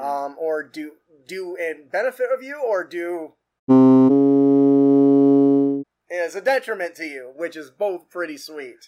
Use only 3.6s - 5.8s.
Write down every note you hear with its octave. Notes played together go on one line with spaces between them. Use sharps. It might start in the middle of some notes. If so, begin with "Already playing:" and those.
C3
C#3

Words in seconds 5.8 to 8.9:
as a detriment to you, which is both pretty sweet.